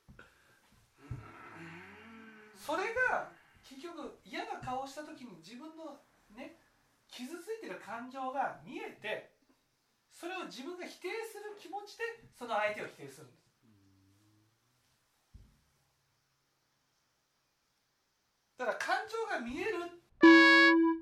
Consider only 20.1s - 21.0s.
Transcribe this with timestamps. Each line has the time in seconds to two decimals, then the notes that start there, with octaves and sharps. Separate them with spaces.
20.23 E4 C#5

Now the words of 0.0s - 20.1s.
それが結局嫌な顔した時に自分のね傷ついてる感情が見えてそれを自分が否定する気持ちでその相手を否定するんです。だから感情が見えるっ